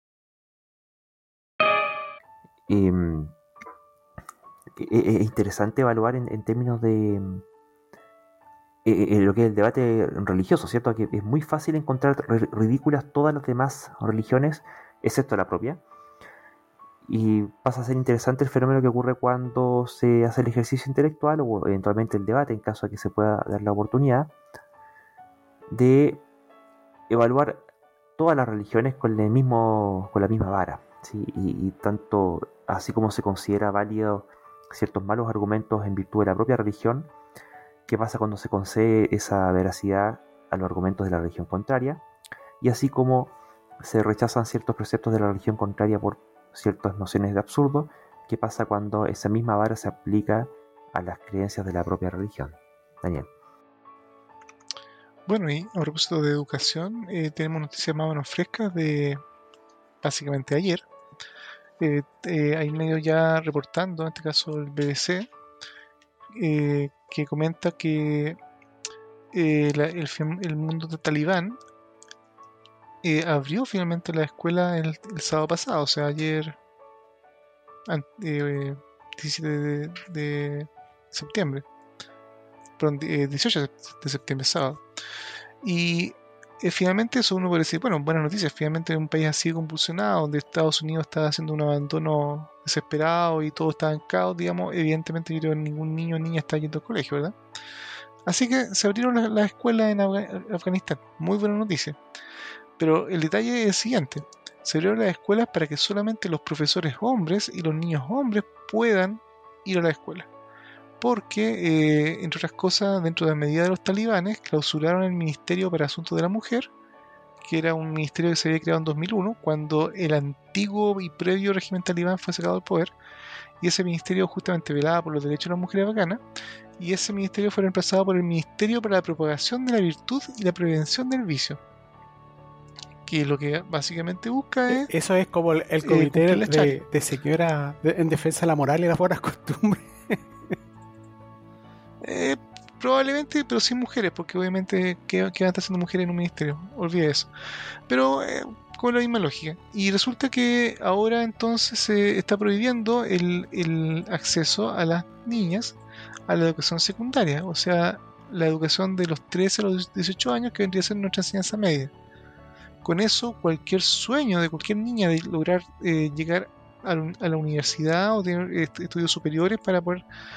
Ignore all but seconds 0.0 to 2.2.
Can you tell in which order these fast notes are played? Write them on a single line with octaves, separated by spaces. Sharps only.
D#5 G#4 D5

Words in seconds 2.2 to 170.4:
em, e, e, es interesante evaluar en, términos de e, lo que es el debate religioso, ¿cierto? Que es muy fácil encontrar ridículas todas las demás religiones, excepto la propia y pasa a ser interesante el fenómeno que ocurre cuando se hace el ejercicio intelectual o eventualmente el debate, en caso de que se pueda dar la oportunidad, de evaluar todas las religiones con, el mismo, con la misma vara. Y, tanto así como se considera válido ciertos malos argumentos en virtud de la propia religión, ¿qué pasa cuando se concede esa veracidad a los argumentos de la religión contraria? Y así como se rechazan ciertos preceptos de la religión contraria por ciertas nociones de absurdo, ¿qué pasa cuando esa misma vara se aplica a las creencias de la propia religión? Daniel. Bueno, y a propósito de educación, eh, tenemos noticias más o menos frescas de básicamente ayer. Eh, eh, hay medios ya reportando, en este caso el BBC, que comenta que el, el, mundo de Talibán eh, abrió finalmente la escuela el, sábado pasado, o sea, ayer, 17 eh, de, septiembre, perdón, 18 eh, de septiembre, sábado. Y eh, finalmente eso uno puede decir, bueno, buenas noticias, finalmente en un país así convulsionado, donde Estados Unidos está haciendo un abandono desesperado y todo está en caos, digamos, evidentemente ningún niño o niña está yendo al colegio, ¿verdad? Así que se abrieron las, escuelas en Afganistán, muy buena noticia. Pero el detalle es el siguiente, se abrieron las escuelas para que solamente los profesores hombres y los niños hombres puedan ir a la escuela porque, eh, entre otras cosas, dentro de la medida de los talibanes, clausuraron el Ministerio para Asuntos de la Mujer, que era un ministerio que se había creado en 2001, cuando el antiguo y previo régimen talibán fue sacado del poder, y ese ministerio justamente velaba por los derechos de las mujeres afganas, y ese ministerio fue reemplazado por el Ministerio para la Propagación de la Virtud y la Prevención del Vicio, que lo que básicamente busca e-, es... Eso es como el, eh, comité de, señora en defensa de la moral y las buenas costumbres. Eh, probablemente, pero sin mujeres, porque obviamente, ¿qué, van a estar haciendo mujeres en un ministerio? Olvide eso. Pero eh, con la misma lógica. Y resulta que ahora entonces se está prohibiendo el, acceso a las niñas a la educación secundaria, o sea, la educación de los 13 a los 18 años que vendría a ser nuestra enseñanza media. Con eso, cualquier sueño de cualquier niña de lograr eh, llegar a la universidad o tener estudios superiores para poder